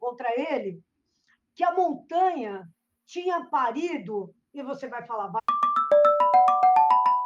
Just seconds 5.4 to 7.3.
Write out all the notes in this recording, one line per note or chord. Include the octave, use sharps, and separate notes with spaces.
D6
D6
E6
D5
E6
B5
F#5
D6
F#5
A5
B5
B5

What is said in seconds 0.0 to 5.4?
contra ele, que a montanha tinha parido, e você vai falar,